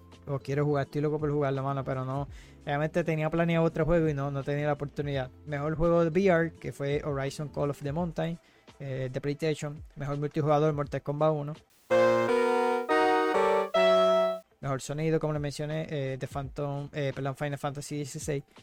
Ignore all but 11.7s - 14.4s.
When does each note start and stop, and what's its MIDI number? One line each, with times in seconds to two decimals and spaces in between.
11.91 12.24 46
11.91 12.24 72
12.29 12.81 59
12.29 12.81 66
12.29 12.81 70
12.90 13.32 63
12.90 13.32 66
12.90 13.32 70
12.90 13.32 75
12.90 13.32 78
13.35 13.64 55
13.35 13.64 69
13.35 13.64 70
13.35 13.64 73
13.35 13.64 74
13.75 14.35 54
13.75 14.35 76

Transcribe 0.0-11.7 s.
o quiero jugar, estoy loco por jugarlo, mano, pero no, realmente tenía planeado otro juego y no, no tenía la oportunidad. Mejor juego de VR, que fue Horizon Call of the Mountain, eh, de PlayStation, mejor multijugador, Mortal Kombat 1,